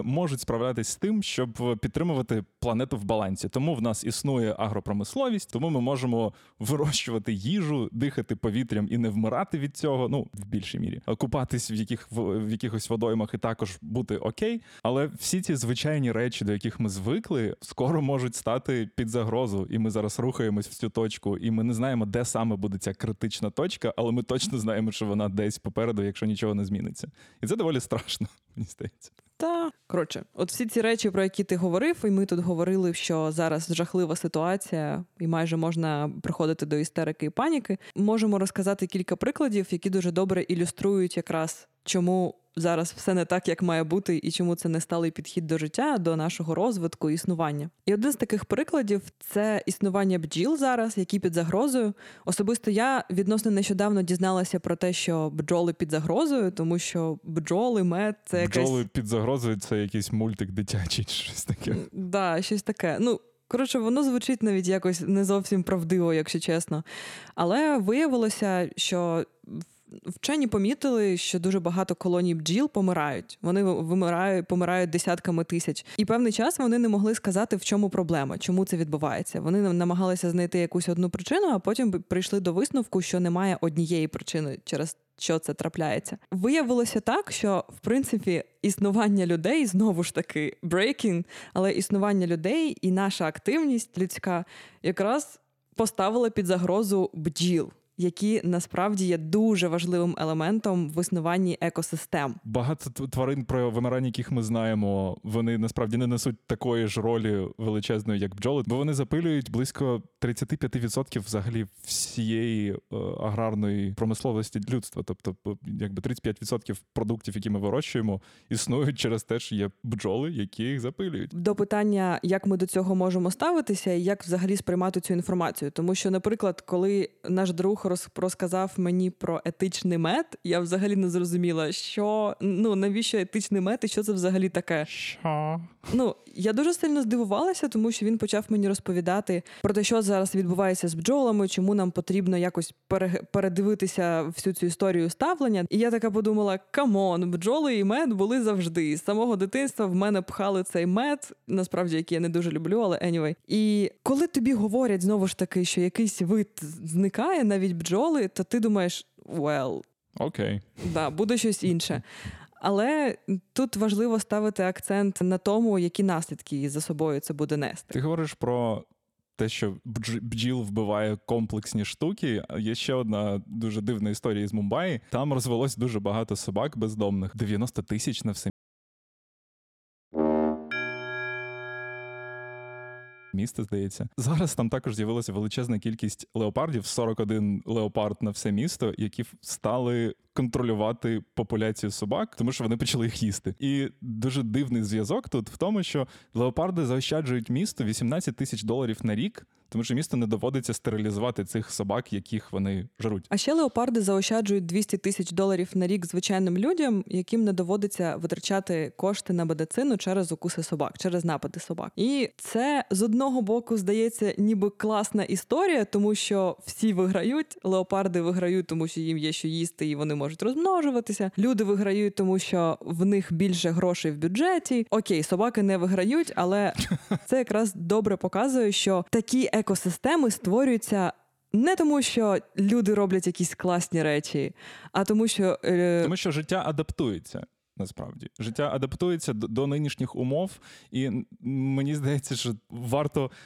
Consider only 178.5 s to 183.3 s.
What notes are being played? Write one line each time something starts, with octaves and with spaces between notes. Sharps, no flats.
D#2
B2 F6 G#6 D7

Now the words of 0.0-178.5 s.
можуть справлятися з тим, щоб підтримувати планету в балансі. Тому в нас існує агропромисловість, тому ми можемо вирощувати їжу, дихати повітрям і не вмирати від цього. Ну в більшій мірі купатись в яких в, в якихось водоймах і також бути окей. Але всі ці звичайні речі, до яких ми звикли, скоро можуть стати під загрозу, і ми зараз рухаємось в цю точку, і ми не знаємо, де саме буде ця критична точка, але ми точно знаємо, що вона десь попереду, якщо нічого не зміниться. І це доволі страшно, мені здається. Та коротше, от всі ці речі, про які ти говорив, і ми тут говорили, що зараз жахлива ситуація, і майже можна приходити до істерики і паніки. Можемо розказати кілька прикладів, які дуже добре ілюструють якраз чому зараз все не так, як має бути, і чому це не сталий підхід до життя, до нашого розвитку, існування. І один з таких прикладів це існування бджіл зараз, які під загрозою. Особисто я відносно нещодавно дізналася про те, що бджоли під загрозою, тому що бджоли, мед це якась... Бджоли під загрозою це якийсь мультик дитячий, щось таке. Да, щось таке. Ну. Коротше, воно звучить навіть якось не зовсім правдиво, якщо чесно. Але виявилося, що вчені помітили, що дуже багато колоній бджіл помирають. Вони вимирають, помирають десятками тисяч. І певний час вони не могли сказати, в чому проблема, чому це відбувається. Вони намагалися знайти якусь одну причину, а потім прийшли до висновку, що немає однієї причини через. Що це трапляється, виявилося так, що в принципі існування людей знову ж таки breaking, але існування людей і наша активність людська якраз поставила під загрозу бджіл які насправді є дуже важливим елементом в існуванні екосистем. Багато тварин, про вимирання, яких ми знаємо, вони насправді не несуть такої ж ролі величезної, як бджоли, бо вони запилюють близько 35% взагалі всієї е, аграрної промисловості людства. Тобто, якби 35% продуктів, які ми вирощуємо, існують через те, що є бджоли, які їх запилюють. До питання, як ми до цього можемо ставитися, і як взагалі сприймати цю інформацію, тому що, наприклад, коли наш друг розказав мені про етичний мед, я взагалі не зрозуміла, що ну навіщо етичний мед і що це взагалі таке. Що? Ну я дуже сильно здивувалася, тому що він почав мені розповідати про те, що зараз відбувається з бджолами, чому нам потрібно якось передивитися всю цю історію ставлення. І я така подумала: come on, бджоли і мед були завжди. З самого дитинства в мене пхали цей мед, насправді який я не дуже люблю, але anyway. І коли тобі говорять знову ж таки, що якийсь вид зникає, навіть бджоли, то ти думаєш, well, okay, okay. да, буде щось інше. Але тут важливо ставити акцент на тому, які наслідки за собою це буде нести. Ти говориш про те, що бджіл вбиває комплексні штуки. Є ще одна дуже дивна історія з Мумбаї. Там розвелось дуже багато собак бездомних, 90 тисяч на все